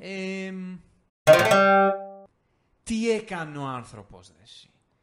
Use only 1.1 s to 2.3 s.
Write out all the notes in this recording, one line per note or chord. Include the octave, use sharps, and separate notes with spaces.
D#3
F3
A2
A3
G3